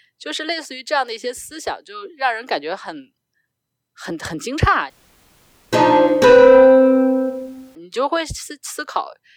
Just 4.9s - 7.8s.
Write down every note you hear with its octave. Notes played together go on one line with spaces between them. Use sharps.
F3 D4 D#4
C4 B4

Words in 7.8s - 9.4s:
你就会思思考，